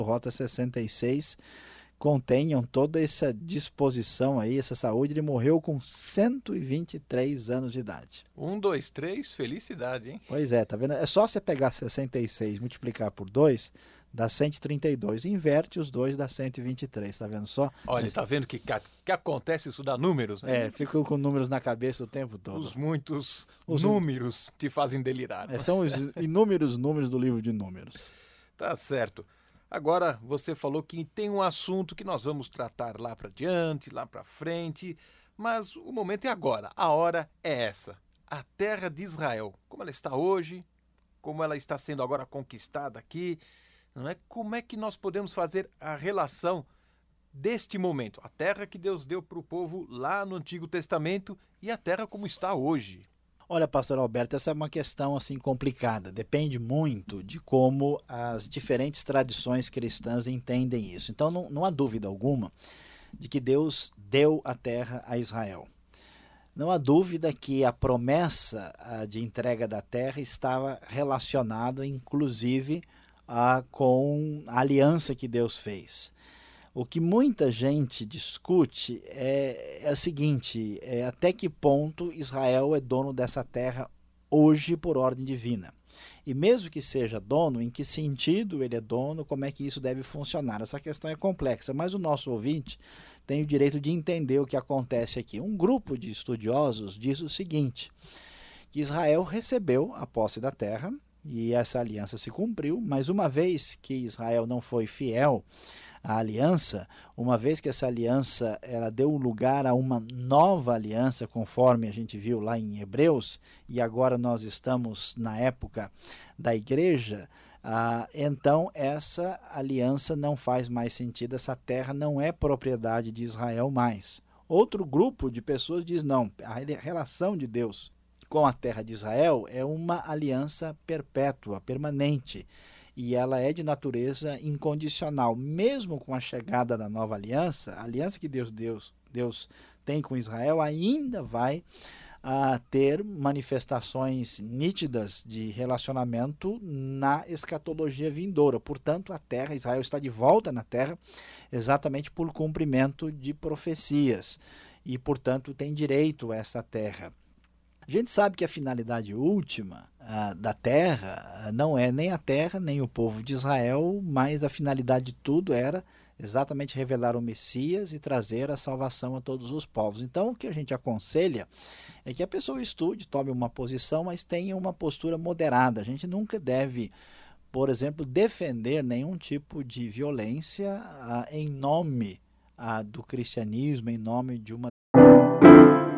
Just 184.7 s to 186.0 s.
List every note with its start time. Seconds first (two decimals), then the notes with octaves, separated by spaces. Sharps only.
184.94 C3 E3 B3 D4
185.42 D3 F3 C4 E4